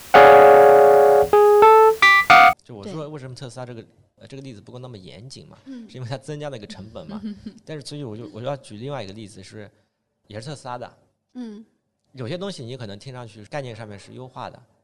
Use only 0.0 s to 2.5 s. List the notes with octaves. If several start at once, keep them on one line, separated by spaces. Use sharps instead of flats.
G#4 C#5 D5 F5 F#5
G#4
A4
D6 B6
F5 F#5 D6 D#6 C#7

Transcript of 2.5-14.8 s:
就我说为什么特斯拉这个呃这个例子不够那么严谨嘛？嗯是因为它增加了一个成本嘛？但是所以我就我就要举另外一个例子是，也是特斯拉的，嗯有些东西你可能听上去概念上面是优化的，